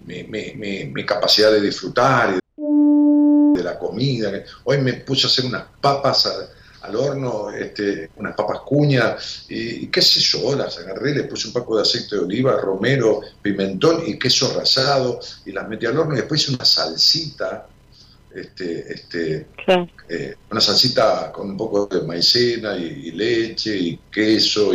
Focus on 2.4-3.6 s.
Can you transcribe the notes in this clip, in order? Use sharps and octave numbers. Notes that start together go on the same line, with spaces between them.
D4